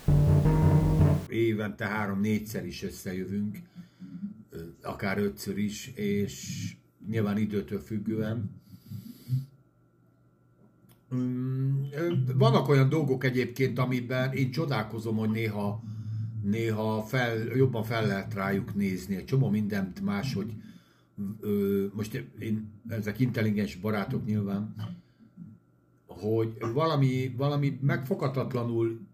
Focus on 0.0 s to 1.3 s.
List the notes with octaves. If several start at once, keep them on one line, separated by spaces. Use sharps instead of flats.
F#1 D3
F#2 D3
F#1 D#3
F#2 D3
F#1
F#2 D3